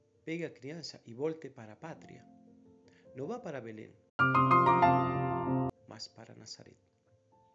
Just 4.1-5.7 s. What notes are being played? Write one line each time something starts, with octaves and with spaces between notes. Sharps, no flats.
C3 D6 F6
C3 C6 D#6
F3 C6 D#6
F3 A#5 D6
C3 F5 A5
F3
C3
F3
C3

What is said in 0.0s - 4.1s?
pegue a criança e volte para a pátria. Não vá para Belém,